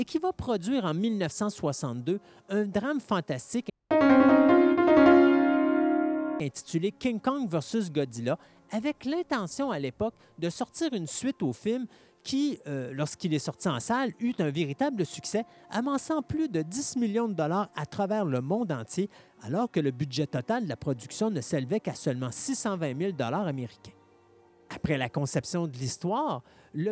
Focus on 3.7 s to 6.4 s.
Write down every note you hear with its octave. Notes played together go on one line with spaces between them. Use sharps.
D#4
C#4
C4
C#4
D#4
F4
F4
D#4
C#4
F4